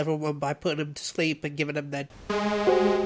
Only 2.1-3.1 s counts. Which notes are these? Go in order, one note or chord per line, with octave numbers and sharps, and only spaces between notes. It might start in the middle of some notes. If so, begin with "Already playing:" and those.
G#3
F#4 G4 C5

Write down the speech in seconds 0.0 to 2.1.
everyone by putting them to sleep and giving them their